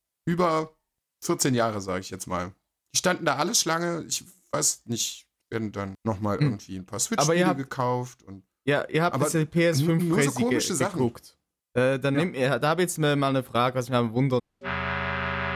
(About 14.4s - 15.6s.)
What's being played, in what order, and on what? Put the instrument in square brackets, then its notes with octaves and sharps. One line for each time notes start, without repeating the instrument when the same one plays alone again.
[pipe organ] E2 C3 F#3